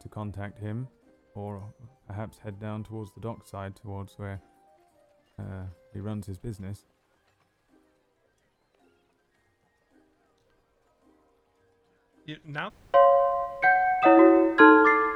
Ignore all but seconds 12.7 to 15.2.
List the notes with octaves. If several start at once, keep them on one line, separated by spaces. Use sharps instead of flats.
C#5 F5 C6
F#5 G6 C#7
E4 C#5 D#5 F#5 D#6 E7
E4 F#4 C#5
D#4 A4 A5 C6 F6 G#6
D6 A6 C7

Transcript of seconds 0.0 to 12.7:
to contact him, or perhaps head down towards the dockside, towards where uh, he runs his business. Now